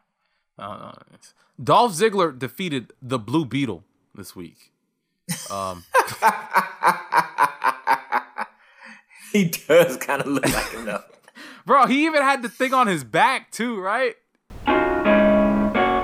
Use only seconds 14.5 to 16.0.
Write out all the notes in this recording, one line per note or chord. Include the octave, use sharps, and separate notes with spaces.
C#4 D#4 F4 F#4
C#3 G#3 C#4 D#4 E4
A#3 C#4 F#4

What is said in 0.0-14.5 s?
I don't know. Dolph Ziggler defeated the Blue Beetle this week. Um, He does kind of look like him though. bro, he even had the thing on his back too, right?